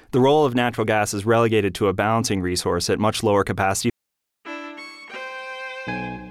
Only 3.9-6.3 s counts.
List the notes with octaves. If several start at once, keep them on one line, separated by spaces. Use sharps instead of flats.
D4 E4
C#6
C5 G5
B1 G#5